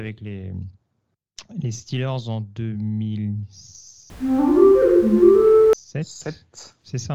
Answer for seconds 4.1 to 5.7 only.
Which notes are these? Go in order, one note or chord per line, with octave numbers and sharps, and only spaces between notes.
C4
D4
F4
G4
C5
F4
A3
F4
G4
A4